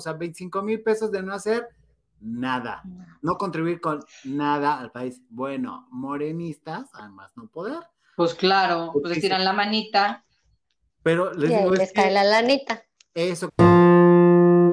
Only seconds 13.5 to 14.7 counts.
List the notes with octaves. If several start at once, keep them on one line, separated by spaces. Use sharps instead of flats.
F3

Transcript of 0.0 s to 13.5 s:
sea, 25 mil pesos de no hacer nada, no contribuir con nada al país. Bueno, morenistas, además no poder. Pues claro, pues les tiran la manita. Pero les Y digo, les es cae que- la lanita. eso